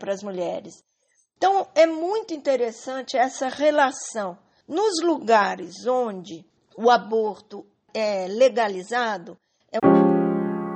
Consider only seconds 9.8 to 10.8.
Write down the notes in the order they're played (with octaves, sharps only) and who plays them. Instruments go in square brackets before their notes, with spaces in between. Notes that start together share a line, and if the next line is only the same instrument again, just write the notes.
[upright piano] F3 G#3 C#4 G4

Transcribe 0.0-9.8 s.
para as mulheres. Então, é muito interessante essa relação. Nos lugares onde o aborto é legalizado, é